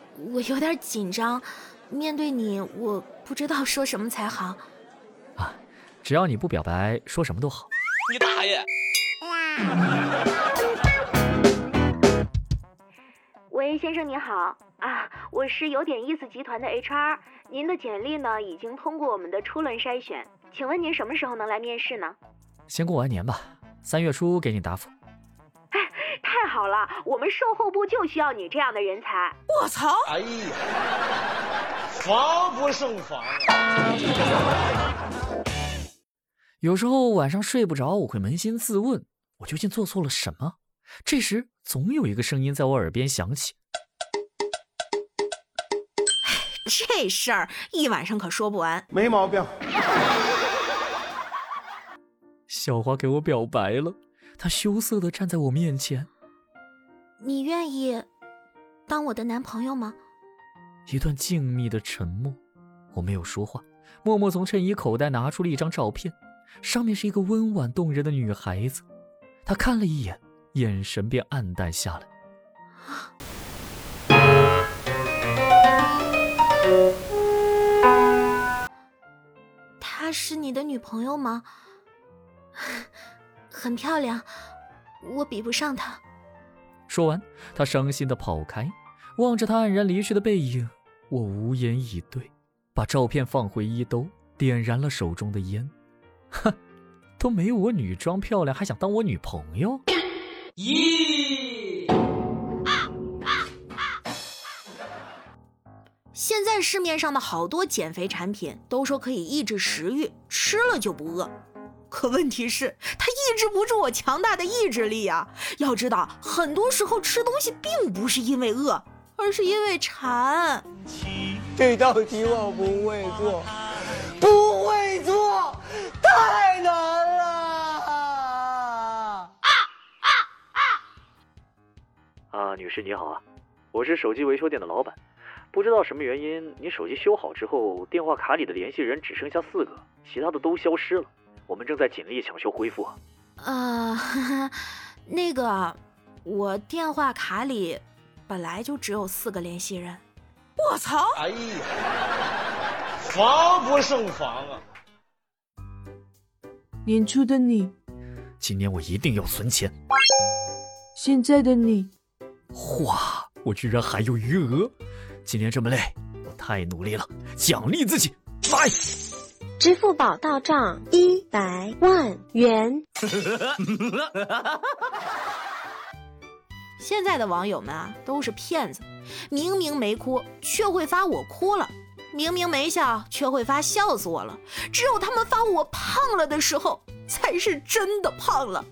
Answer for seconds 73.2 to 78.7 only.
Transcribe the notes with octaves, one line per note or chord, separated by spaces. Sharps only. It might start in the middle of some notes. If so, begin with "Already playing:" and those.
F#2 A#2 C#3 G#4 A4 C#5 G#5 A#5
C3
D#4
A#2
C4
F#5
C4
D4
E5
D#5
A#5
D5
F#3
G#4
B3